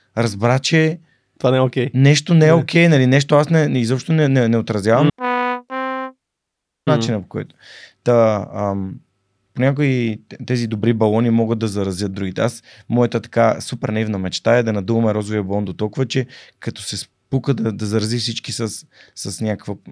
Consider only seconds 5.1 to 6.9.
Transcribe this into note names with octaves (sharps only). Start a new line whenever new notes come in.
B3
C4